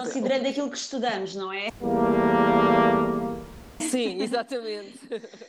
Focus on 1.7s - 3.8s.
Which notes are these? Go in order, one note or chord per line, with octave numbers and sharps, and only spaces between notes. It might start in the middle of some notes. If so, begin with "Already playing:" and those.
E2 G3 A3 A#3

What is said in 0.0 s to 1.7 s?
Considerando aquilo que estudamos, não é?